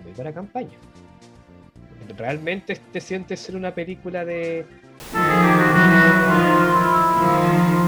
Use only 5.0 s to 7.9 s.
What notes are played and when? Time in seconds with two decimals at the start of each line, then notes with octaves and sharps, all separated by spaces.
5.14 D#3 F3 A4
5.29 G#4
5.43 G4
5.59 F#4
5.72 E3 F#3 F#4
6.30 D#3 F3 F4
6.60 F4
6.74 E4
6.88 E4
7.17 D#3 F3
7.47 F4